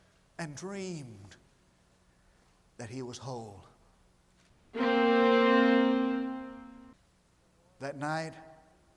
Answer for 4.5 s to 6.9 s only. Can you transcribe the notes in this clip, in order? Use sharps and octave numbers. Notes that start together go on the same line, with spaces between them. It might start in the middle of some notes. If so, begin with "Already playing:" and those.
A#3 C4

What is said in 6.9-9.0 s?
That night,